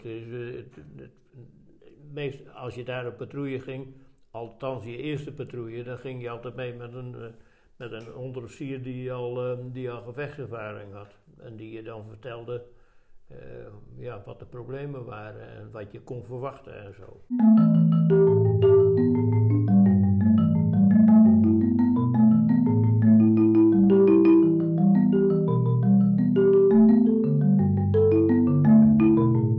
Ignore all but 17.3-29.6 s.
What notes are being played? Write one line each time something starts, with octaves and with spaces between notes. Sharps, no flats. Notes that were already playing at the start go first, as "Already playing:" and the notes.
Already playing: B3
A3
E3
E3
E3
G4
A2
G2
G4
E3
B3
A2
A2
D4
G3
G2
G2
A3
E3
A2
G3
A3
A3
G2
E4
B3
B3
B2
A3
E3
B3
A2
A2
A3
E4
E4
E4
G3
G4
E4
E4
E3
E3
G3
B3
G4
E3
B2
B2
G3
E3
B3
G4
G4
A3
B3
A4
D3
G3
G2
G2
A4
E4
B3
D3
A3
E2
E4
B2
A2